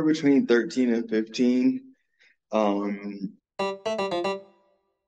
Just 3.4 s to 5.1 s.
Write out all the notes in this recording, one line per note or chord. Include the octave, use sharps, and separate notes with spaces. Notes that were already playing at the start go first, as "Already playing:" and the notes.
G3
A3
G3
F3
G3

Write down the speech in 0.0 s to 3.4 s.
between 13 and 15. Um,